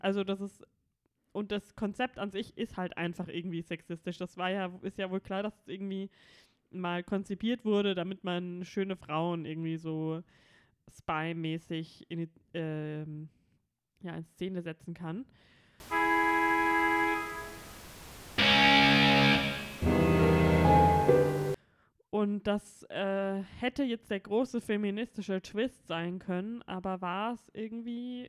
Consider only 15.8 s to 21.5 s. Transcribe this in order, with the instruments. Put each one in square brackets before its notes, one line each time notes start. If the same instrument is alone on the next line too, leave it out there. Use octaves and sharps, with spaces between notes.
[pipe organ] E4 G#4
[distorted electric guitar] C#2 C#4
[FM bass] E2 [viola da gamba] G2 C3 D#3
[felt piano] D4 A#4
[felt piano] D3 C4 A4 [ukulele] G#5
[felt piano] D3 G4 [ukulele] B4